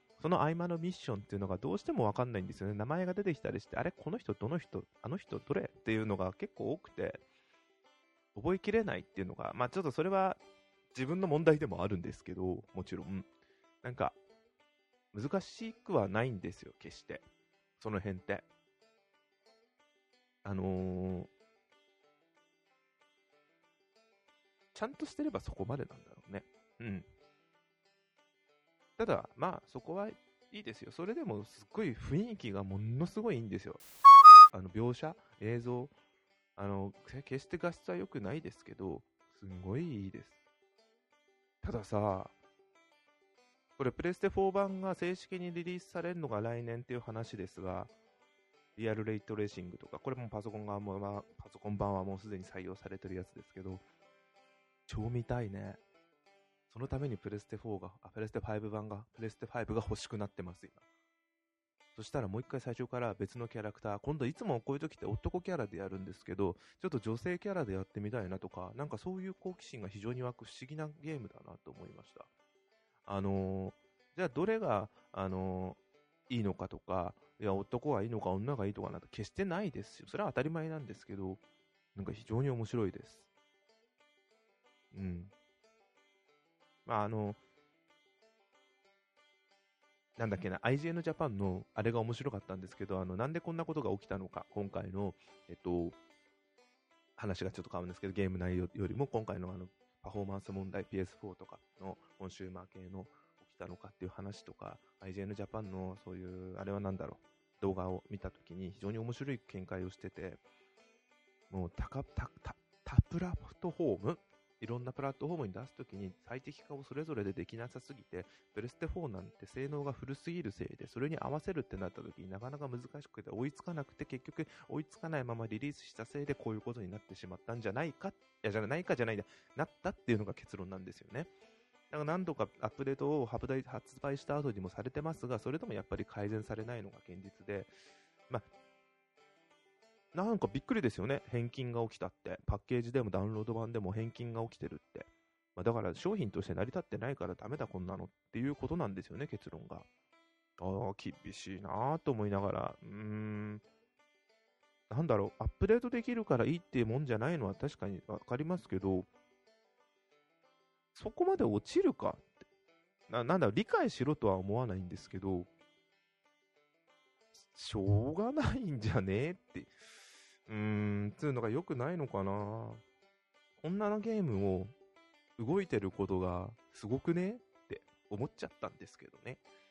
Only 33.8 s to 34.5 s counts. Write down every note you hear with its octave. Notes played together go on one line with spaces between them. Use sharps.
C#6
D#6